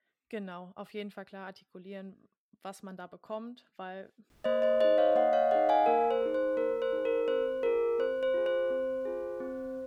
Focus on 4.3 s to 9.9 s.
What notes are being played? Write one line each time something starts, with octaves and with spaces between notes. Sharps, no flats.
A#3 C5 D#5
C5 D#5
D#4 G#4 C5 D#5
C#5 F5
A#3 D#5 F#5
C#5 F5
D#4 G#4 D#5 F#5
F5 G#5
A#3 A#4
C5
D#4 G#4
C5
A#3 A#4
C5
D#4 G#4
A#4
C4 C5
F4 G#4 A#4
C4 C5
C5
F4 G#4
C5
C4
F4 G#4
C4